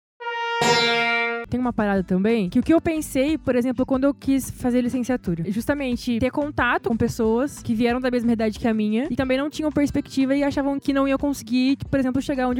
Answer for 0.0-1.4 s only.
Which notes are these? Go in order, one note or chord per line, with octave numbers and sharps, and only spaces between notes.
A#4
A#3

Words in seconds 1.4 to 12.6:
Tem uma parada também que o que eu pensei, por exemplo, quando eu quis fazer licenciatura, é justamente ter contato com pessoas que vieram da mesma idade que a minha e também não tinham perspectiva e achavam que não iam conseguir, por exemplo, chegar onde